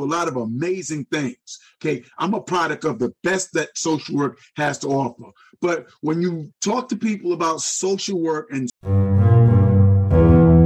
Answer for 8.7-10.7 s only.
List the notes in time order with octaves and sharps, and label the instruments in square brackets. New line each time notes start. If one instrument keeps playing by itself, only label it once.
[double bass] G2
A#2
G2
E2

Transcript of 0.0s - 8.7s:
a lot of amazing things. Okay. I'm a product of the best that social work has to offer. But when you talk to people about social work and